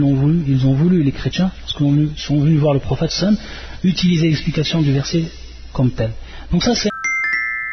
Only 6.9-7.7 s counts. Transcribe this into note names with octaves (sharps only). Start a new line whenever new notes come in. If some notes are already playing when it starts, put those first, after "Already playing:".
Already playing: E6 G6
C7
A6
B6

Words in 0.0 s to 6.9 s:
l'ont voulu, ils ont voulu, les chrétiens, parce qu'ils sont venus voir le prophète Sam, utiliser l'explication du verset comme tel. Donc ça, c'est